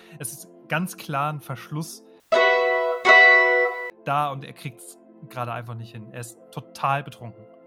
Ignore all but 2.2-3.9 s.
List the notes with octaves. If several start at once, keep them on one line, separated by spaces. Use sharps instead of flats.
F#4 B4 E5
F#4 B4 E5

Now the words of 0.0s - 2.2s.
Es ist ganz klar ein Verschluss